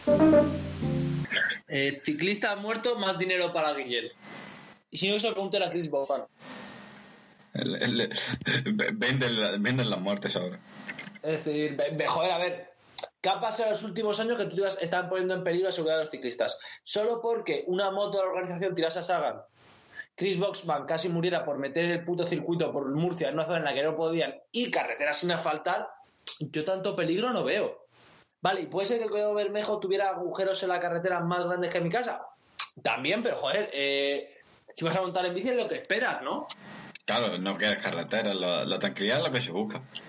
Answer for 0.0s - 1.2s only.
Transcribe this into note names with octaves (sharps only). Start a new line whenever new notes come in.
F2 D3 G3 C4 D4
D#4
D4
D2 D3 F3 C4